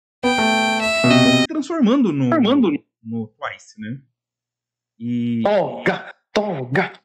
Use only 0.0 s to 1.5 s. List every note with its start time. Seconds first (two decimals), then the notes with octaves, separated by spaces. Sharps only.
0.24 B3 G5
0.38 A3
0.81 E5
1.04 B2
1.11 C3 D#5
1.25 B2